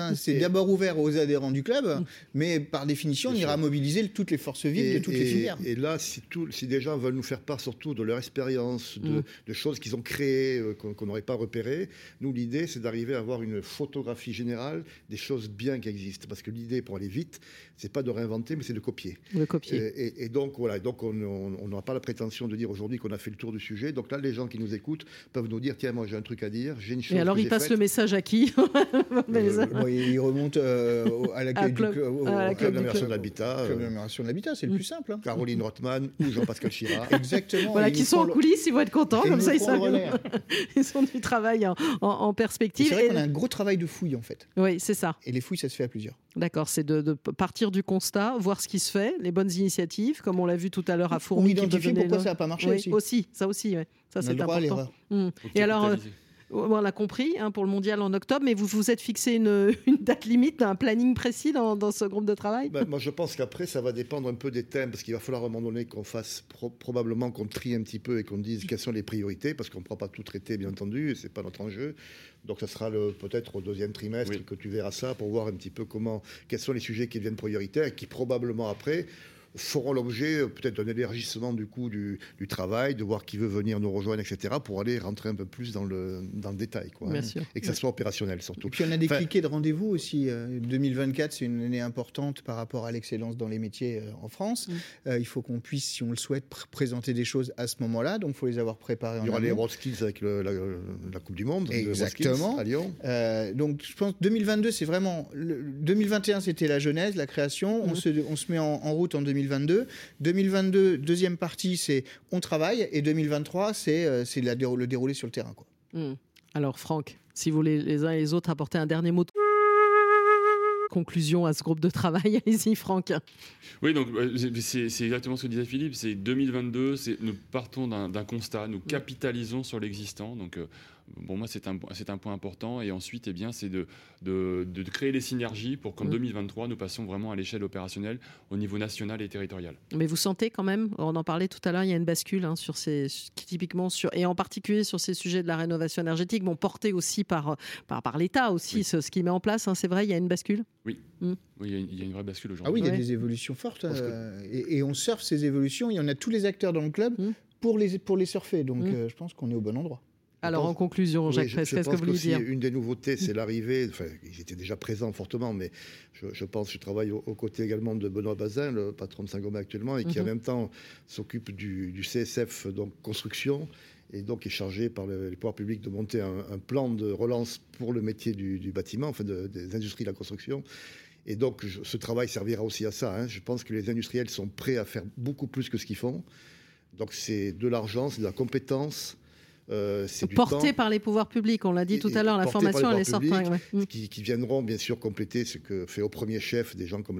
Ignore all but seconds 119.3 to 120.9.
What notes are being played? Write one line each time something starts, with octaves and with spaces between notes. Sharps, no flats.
G#4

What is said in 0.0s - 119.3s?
Hein. C'est d'abord ouvert aux adhérents du club, mm. mais par définition, on ira mobiliser toutes les forces vives de toutes les filières. Et là, si, tout, si des gens veulent nous faire part surtout de leur expérience, de, mm. de, choses qu'ils ont créées, euh, qu'on n'aurait pas repérées, nous, l'idée, c'est d'arriver à avoir une photographie générale des choses bien qui existent. Parce que l'idée, pour aller vite, c'est pas de réinventer, mais c'est de copier. De copier. Et, et, et donc, voilà, donc on n'aura pas la prétention de dire aujourd'hui qu'on a fait le tour du sujet. Donc là, les gens qui nous écoutent peuvent nous dire tiens, moi j'ai un truc à dire, j'ai une chose. Et alors, ils passent le message à qui euh, bon, Il remonte euh, à l'accueil du club, au, à club d'amélioration de l'habitat. Club d'amélioration de l'habitat, c'est le plus simple. Hein. Caroline Rothman ou Jean-Pascal Chirac. Exactement. Voilà, qui sont en coulisses, ils vont être contents, comme ça ils, sont, ils sont du travail en, en, en perspective. C'est vrai qu'on a un gros travail de fouille en fait. Oui, c'est ça. Et les fouilles, ça se fait à plusieurs. D'accord, c'est de, de, partir du constat, voir ce qui se fait, les bonnes initiatives, comme on l'a vu tout à l'heure à Fourmi. Ou identifier pourquoi le... ça n'a pas marché oui, aussi. aussi. Ça aussi, ouais. ça c'est important. Mmh. Et alors, euh, on l'a compris hein, pour le mondial en octobre, mais vous vous êtes fixé une, une date limite, un planning précis dans, dans ce groupe de travail? Ben, Moi, je pense qu'après, ça va dépendre un peu des thèmes, parce qu'il va falloir à un moment donné qu'on fasse pro probablement qu'on trie un petit peu et qu'on dise quelles sont les priorités, parce qu'on ne pourra pas tout traiter, bien entendu, et c'est pas notre enjeu. Donc, ça sera peut-être au deuxième trimestre oui. que tu verras ça pour voir un petit peu comment, quels sont les sujets qui deviennent prioritaires et qui probablement après feront l'objet euh, peut-être d'un élargissement du coup du, du, travail, de voir qui veut venir nous rejoindre, etc., pour aller rentrer un peu plus dans le, dans le détail. Quoi, Bien hein, sûr. Et que ça soit opérationnel surtout. Et puis on a des enfin, cliquets de rendez-vous aussi. Euh, 2024, c'est une année importante par rapport à l'excellence dans les métiers euh, en France. Mm. Euh, il faut qu'on puisse, si on le souhaite, pr présenter des choses à ce moment-là. Donc il faut les avoir préparées en Il y aura les WorldSkills avec le, la, la, Coupe du Monde. Exactement. à Lyon. Euh, donc je pense 2022, c'est vraiment... Le, 2021, c'était la genèse, la création. Mm. On, se, on se met en, en route en 2022. 2022, deuxième partie, c'est on travaille, et 2023, c'est euh, le déroulé sur le terrain. Quoi. Mmh. Alors, Franck, si vous voulez les uns et les autres apporter un dernier mot de